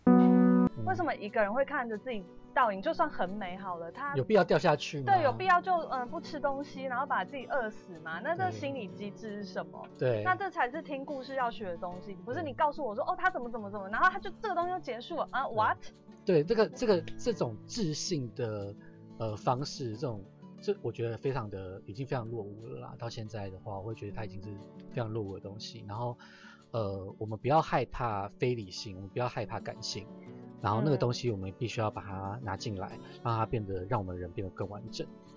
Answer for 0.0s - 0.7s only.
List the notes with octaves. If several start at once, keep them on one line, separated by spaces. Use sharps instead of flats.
F#3 B3